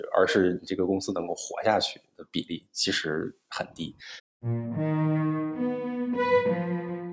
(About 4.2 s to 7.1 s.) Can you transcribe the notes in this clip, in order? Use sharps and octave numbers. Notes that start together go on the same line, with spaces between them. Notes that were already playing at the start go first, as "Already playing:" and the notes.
A#2
D#3
B3
B4
F3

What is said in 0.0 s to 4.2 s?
而是你这个公司能够活下去的比例其实很低。